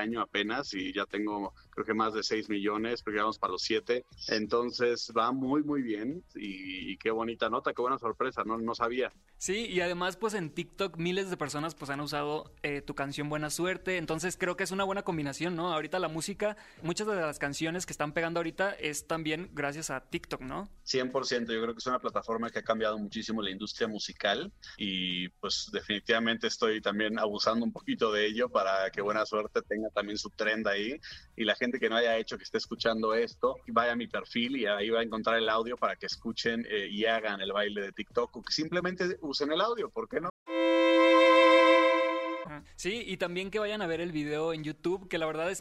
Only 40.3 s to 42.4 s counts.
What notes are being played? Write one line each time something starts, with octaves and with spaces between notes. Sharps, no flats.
E4 C5